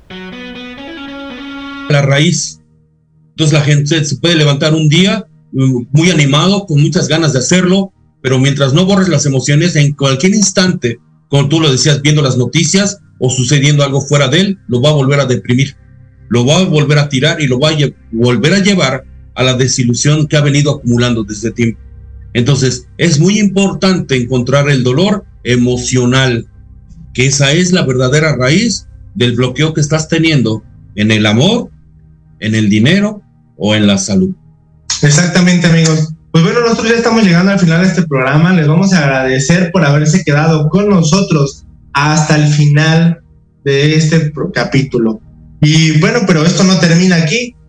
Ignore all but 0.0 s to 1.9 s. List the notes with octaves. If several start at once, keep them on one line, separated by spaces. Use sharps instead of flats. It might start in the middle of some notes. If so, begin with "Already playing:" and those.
F#3
B3
B3
C#4
E4
C#4
C#4
B3
C#4